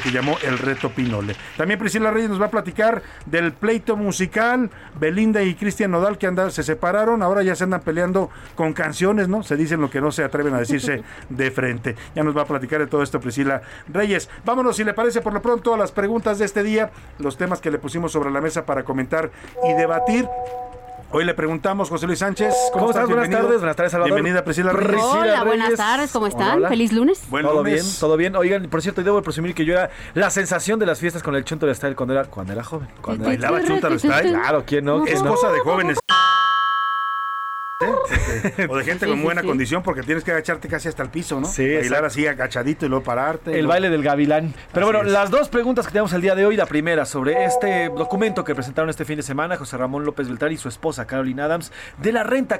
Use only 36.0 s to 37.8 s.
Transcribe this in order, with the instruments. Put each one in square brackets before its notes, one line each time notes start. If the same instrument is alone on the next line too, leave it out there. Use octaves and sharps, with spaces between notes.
[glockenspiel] C#6 E6 G#6 F#7 G7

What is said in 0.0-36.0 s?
que llamó el reto Pinole. También Priscila Reyes nos va a platicar del pleito musical, Belinda y Cristian Nodal que andan, se separaron, ahora ya se andan peleando con canciones, ¿no? Se dicen lo que no se atreven a decirse de frente. Ya nos va a platicar de todo esto Priscila Reyes. Vámonos, si le parece, por lo pronto a las preguntas de este día, los temas que le pusimos sobre la mesa para comentar y debatir. Hoy le preguntamos, José Luis Sánchez. ¿Cómo, estás? Buenas tardes, buenas tardes, Salvador. Bienvenida, Priscila Reyes. Hola, buenas tardes, ¿cómo están? Hola, hola. Feliz lunes. Buen todo lunes. bien, todo bien. Oigan, por cierto, debo presumir que yo era la sensación de las fiestas con el Chunter Style cuando era, cuando era joven. Cuando ¿Bailaba Chuntaro Style? Claro, ¿quién no? Es ¿Quién no? cosa de jóvenes,